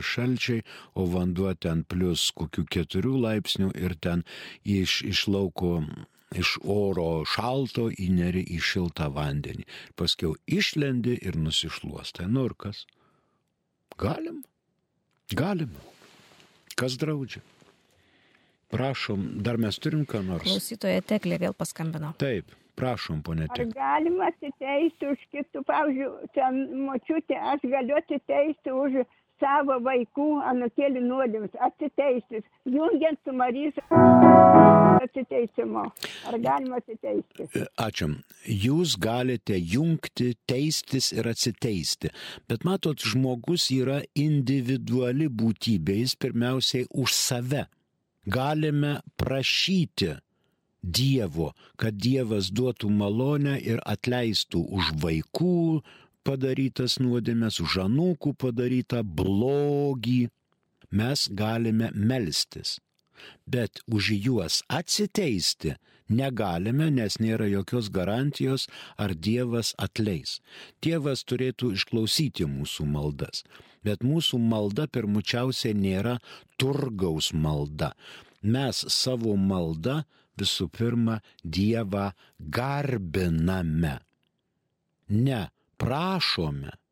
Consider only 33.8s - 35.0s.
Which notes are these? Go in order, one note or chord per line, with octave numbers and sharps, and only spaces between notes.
B2 F#3 E4
F#3 C#4 E4
E3 G#3 E4
F#3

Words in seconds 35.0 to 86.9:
atiteisimu. Ar galima atiteisti? Ačiū. Jūs galite jungti, teistis ir atsiteisti. Bet matot, žmogus yra individuali būtybė, jis pirmiausiai už save. Galime prašyti Dievo, kad Dievas duotų malonę ir atleistų už vaikų padarytas nuodėmės, už anūkų padarytą blogį. Mes galime melstis bet už juos atsiteisti negalime, nes nėra jokios garantijos, ar Dievas atleis. Dievas turėtų išklausyti mūsų maldas, bet mūsų malda pirmučiausiai nėra turgaus malda. Mes savo maldą visų pirma Dievą garbiname. Ne prašome,